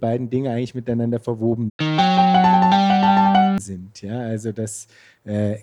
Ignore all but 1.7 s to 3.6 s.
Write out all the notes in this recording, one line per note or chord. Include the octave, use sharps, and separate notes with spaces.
D#3
F#3 G5
G5
F#5
A5
G5
A5
G3 G5
F#5
A5
G5
A5
G5
F#5